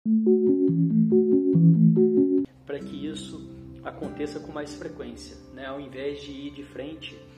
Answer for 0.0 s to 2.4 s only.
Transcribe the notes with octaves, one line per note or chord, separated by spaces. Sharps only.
A3
F#4
C#4
E3
A3
F#4
C#4
E3
A3
F#4
C#4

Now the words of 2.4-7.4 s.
para que isso aconteça com mais frequência, né? ao invés de ir de frente,